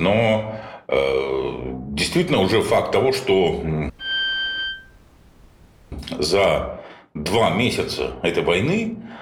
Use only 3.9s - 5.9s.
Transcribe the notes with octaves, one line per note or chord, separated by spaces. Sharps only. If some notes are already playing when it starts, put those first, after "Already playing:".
G6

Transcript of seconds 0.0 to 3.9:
Но действительно уже факт того, что